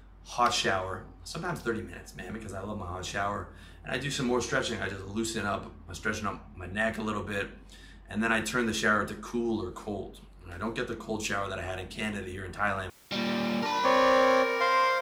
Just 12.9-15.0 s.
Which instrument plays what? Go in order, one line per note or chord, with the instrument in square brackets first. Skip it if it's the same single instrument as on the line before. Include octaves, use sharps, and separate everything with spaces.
[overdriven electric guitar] A#2 G3
[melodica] D4 [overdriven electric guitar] A#4 B5
[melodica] C4 C#5 D5
C5 F5 C6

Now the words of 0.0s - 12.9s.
hot shower, sometimes 30 minutes, man, because I love my hot shower. And I do some more stretching. I just loosen up, I stretching up my neck a little bit and then I turn the shower to cool or cold. And I don't get the cold shower that I had in Canada here in Thailand,